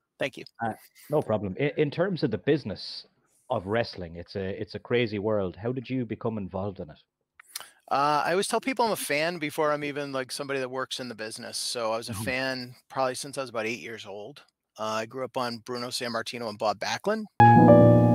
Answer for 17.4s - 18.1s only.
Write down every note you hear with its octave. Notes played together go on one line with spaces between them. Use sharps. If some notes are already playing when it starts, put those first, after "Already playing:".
Already playing: A#2 G#5
F3 B3 D#4
D5
A#2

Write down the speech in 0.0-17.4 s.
thank you. Uh, no problem. In, in terms of the business of wrestling, it's a it's a crazy world. How did you become involved in it? Uh, I always tell people I'm a fan before I'm even like somebody that works in the business. So I was a mm-hmm. fan probably since I was about eight years old. Uh, I grew up on Bruno Sammartino and Bob Backlund.